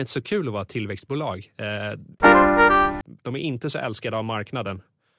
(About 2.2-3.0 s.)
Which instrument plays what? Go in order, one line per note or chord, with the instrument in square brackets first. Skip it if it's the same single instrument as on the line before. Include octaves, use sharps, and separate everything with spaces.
[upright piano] G3 D4 F4 [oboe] A#4
[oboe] C5
A#4
G4